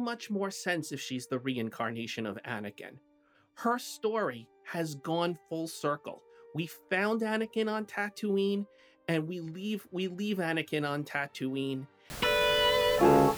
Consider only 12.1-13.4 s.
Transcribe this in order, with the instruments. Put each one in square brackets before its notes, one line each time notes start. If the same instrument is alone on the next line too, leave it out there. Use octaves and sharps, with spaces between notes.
[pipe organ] A4 D5 [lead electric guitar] B4
[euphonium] C#2 [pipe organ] D3 C#4 F#4 [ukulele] F4 G#4 A4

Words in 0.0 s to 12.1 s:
much more sense if she's the reincarnation of Anakin. Her story has gone full circle. We found Anakin on Tatooine and we leave we leave Anakin on Tatooine.